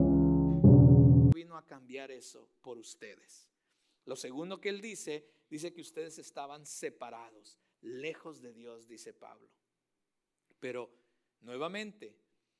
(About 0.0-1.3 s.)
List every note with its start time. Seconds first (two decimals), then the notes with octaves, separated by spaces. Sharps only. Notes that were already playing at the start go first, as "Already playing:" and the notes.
Already playing: C#2 C#3 E3
0.64 E1 E2 C#3 F#3 C#4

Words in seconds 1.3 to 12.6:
vino a cambiar eso por ustedes. Lo segundo que él dice, dice que ustedes estaban separados, lejos de Dios, dice Pablo. Pero nuevamente,